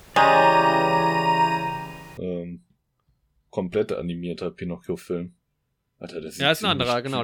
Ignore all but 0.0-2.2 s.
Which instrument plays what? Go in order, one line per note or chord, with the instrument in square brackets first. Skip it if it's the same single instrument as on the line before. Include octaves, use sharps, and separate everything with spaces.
[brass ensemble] C#3 E3 [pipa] G#3 [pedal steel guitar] G4 C#5 D5 [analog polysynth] A#5 D#7